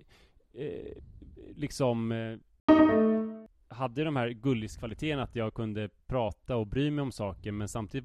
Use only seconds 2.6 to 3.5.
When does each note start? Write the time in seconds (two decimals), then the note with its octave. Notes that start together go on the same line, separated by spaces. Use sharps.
2.68 D#4
2.79 D#4
2.89 A3